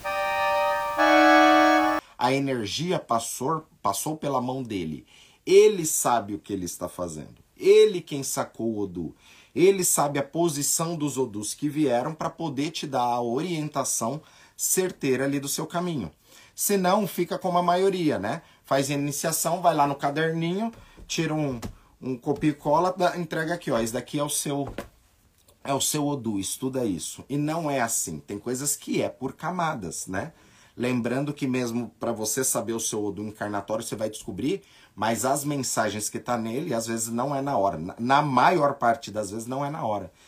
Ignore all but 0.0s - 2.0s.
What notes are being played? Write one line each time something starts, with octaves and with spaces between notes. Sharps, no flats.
D5 G5 A#5 D#6
D#4 D5 E5 F#5 G#5 C#6